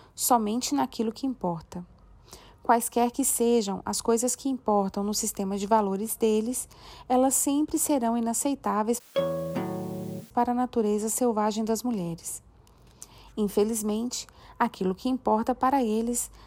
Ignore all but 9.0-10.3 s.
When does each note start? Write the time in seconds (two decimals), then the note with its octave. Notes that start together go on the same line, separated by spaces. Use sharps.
9.16 E2 C#5
9.55 D#2 A2 F#3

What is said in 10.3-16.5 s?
para a natureza selvagem das mulheres. Infelizmente, aquilo que importa para eles